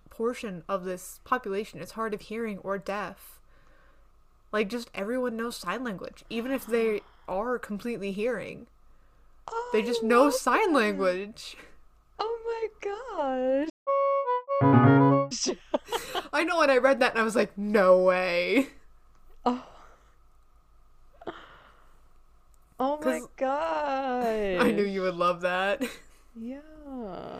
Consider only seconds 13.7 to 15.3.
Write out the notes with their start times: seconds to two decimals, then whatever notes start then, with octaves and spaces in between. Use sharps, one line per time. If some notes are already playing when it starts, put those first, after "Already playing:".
13.87 C#5
14.25 B4
14.49 C#5
14.61 C#3 B4
14.73 B2 G#4
14.83 C#3 A#4
14.99 B4
15.11 C#5